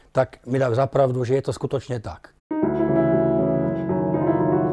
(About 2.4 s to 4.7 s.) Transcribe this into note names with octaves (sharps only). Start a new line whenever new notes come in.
D#4
D2 E4
E4
C#3 E3
E4
D2
C#3 E3
F#1
F#2 D#3
F#1 D#4
F4
E4
F#2 D#3 E4
F#4